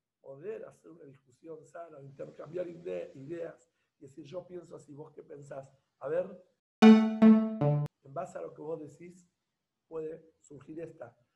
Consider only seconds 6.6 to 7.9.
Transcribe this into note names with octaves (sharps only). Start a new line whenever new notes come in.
A3 F#5
A3
D3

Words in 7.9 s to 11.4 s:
en base a lo que vos decís, puede surgir esta,